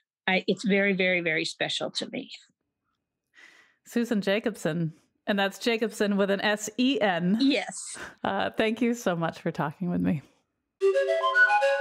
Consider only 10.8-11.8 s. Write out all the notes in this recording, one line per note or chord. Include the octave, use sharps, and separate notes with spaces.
G4
C#5
E5
C6
F#6
G#5
C#5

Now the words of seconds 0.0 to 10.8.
I, it's very, very, very special to me. Susan Jacobsen, and that's Jacobsen with an S E N. Yes. Uh, thank you so much for talking with me.